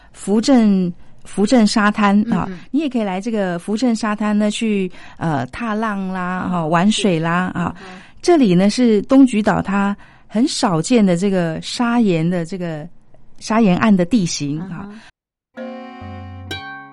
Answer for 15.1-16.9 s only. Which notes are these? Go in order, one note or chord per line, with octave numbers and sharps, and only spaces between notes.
A#3 C4 F#4 C5 D#5
F#2 G#3
C#3 G5 C#6